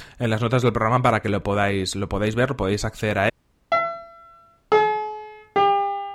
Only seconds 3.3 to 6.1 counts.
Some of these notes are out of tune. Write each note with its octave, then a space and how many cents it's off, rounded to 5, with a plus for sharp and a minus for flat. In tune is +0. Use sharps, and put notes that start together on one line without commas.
E5 +35
G#4 +45
G4 +35